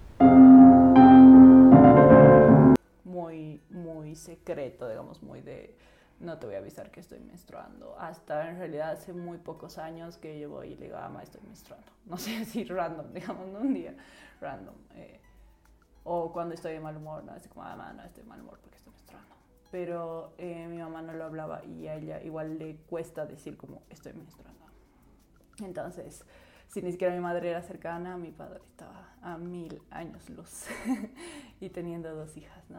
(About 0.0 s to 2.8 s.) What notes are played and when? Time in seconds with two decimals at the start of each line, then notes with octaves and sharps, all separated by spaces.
0.20 F2 C3 F5
0.57 F2 C3
0.96 F2 C3 G5
1.33 F2 C3
1.71 D2 D3 F5
1.84 F5
1.97 C5
2.10 D2 D3 C5
2.48 D2 C3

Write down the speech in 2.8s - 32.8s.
muy, muy secreto, digamos, muy de no te voy a avisar que estoy menstruando. Hasta en realidad hace muy pocos años que yo voy y le digo, mamá, estoy menstruando. No sé, así random, digamos, un día random. Eh, o cuando estoy de mal humor, ¿no? Así como, mamá, no estoy de mal humor porque estoy menstruando. Pero eh, mi mamá no lo hablaba y a ella igual le cuesta decir como, estoy menstruando. Entonces, si ni siquiera mi madre era cercana, mi padre estaba a mil años luz y teniendo dos hijas, ¿no?